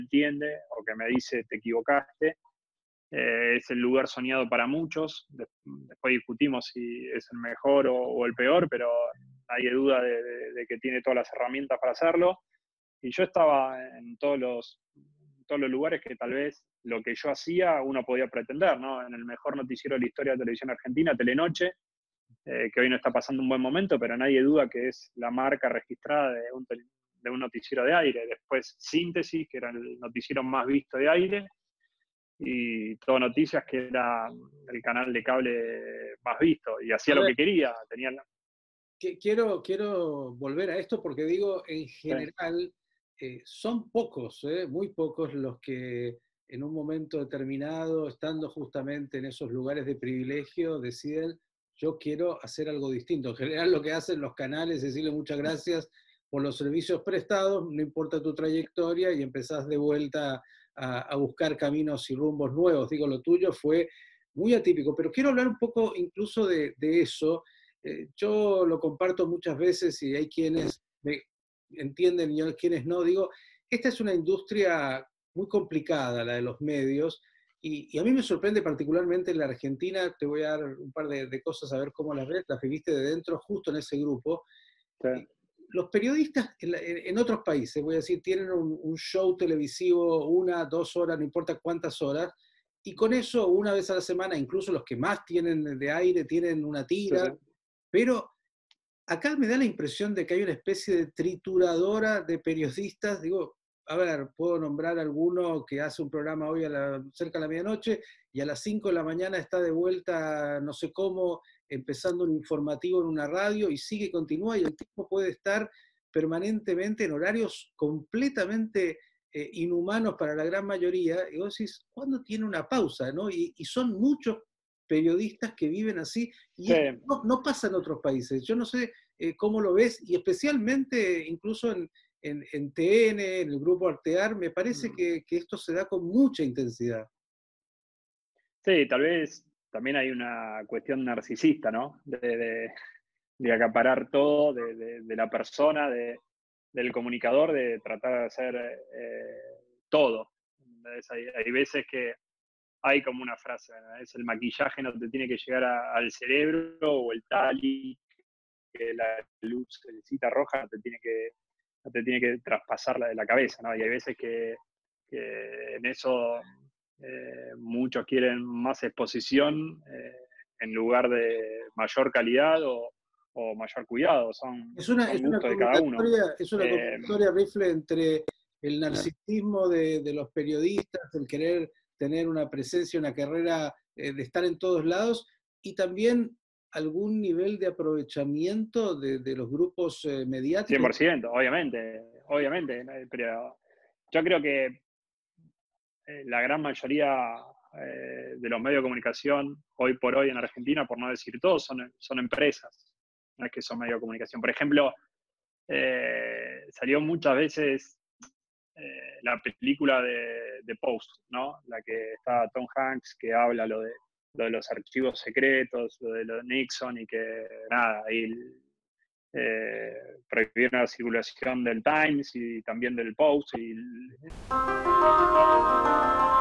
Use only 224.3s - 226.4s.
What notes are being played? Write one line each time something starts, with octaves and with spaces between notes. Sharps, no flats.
C4
G4
F4
D#4
F4
D#4
A#3
C4
D4
C4
C4